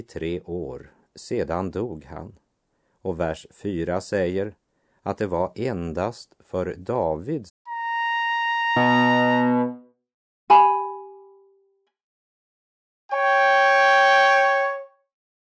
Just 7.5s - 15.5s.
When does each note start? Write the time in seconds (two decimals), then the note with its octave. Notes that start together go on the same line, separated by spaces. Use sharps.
7.68 A#5
8.76 B2
10.50 G4 G#5 B5
13.12 C#5 G5